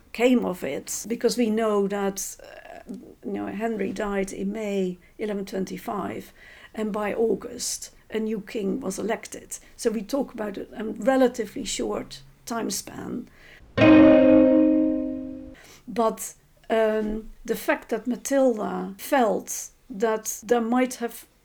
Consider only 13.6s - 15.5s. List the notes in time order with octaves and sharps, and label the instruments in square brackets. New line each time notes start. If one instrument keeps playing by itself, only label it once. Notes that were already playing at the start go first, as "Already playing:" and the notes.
[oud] C4 D#4